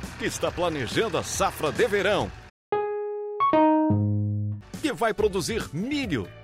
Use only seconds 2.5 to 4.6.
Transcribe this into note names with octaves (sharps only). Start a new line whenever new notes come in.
G#4
C#6
D#4
G#2